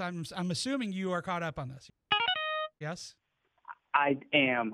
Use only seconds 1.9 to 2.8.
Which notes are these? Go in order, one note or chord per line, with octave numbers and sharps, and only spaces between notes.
G#4
A#4
F#5
D#5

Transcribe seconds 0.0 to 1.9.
I'm I'm assuming you are caught up on this.